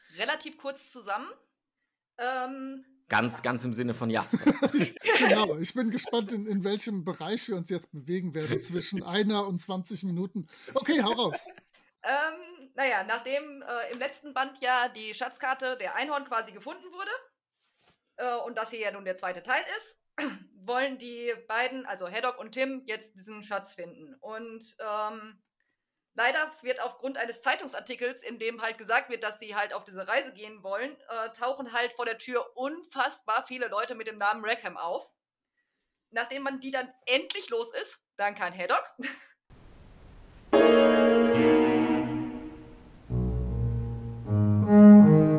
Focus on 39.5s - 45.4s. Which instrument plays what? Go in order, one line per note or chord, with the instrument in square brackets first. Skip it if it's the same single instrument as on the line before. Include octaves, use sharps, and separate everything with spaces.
[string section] A#3 [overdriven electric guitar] D#4 [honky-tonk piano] E4 G#4 C#5 [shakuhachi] A4
[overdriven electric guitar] B2 [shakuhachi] D#4
[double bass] B1
A#2
G#2
G#3
D#3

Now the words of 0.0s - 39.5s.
relativ kurz zusammen. Ähm, Ganz, ganz im Sinne von Jasper. genau, ich bin gespannt, in, in welchem Bereich wir uns jetzt bewegen werden, zwischen einer und 20 Minuten. Okay, hau raus. ähm, naja, nachdem äh, im letzten Band ja die Schatzkarte der Einhorn quasi gefunden wurde äh, und das hier ja nun der zweite Teil ist, wollen die beiden, also Haddock und Tim, jetzt diesen Schatz finden. Und ähm, leider wird aufgrund eines Zeitungsartikels, in dem halt gesagt wird, dass sie halt auf diese Reise gehen wollen, äh, tauchen halt vor der Tür unfassbar viele Leute mit dem Namen Rackham auf. Nachdem man die dann endlich los ist, dann kein Haddock,